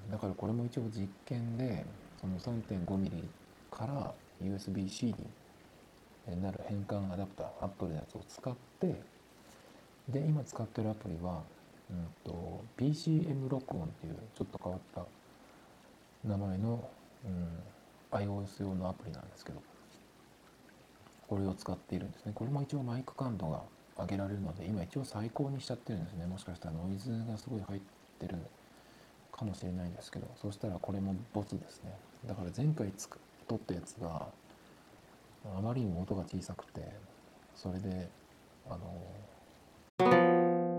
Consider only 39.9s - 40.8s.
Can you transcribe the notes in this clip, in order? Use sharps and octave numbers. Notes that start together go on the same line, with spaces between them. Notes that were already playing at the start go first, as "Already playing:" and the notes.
F#3
B3
F3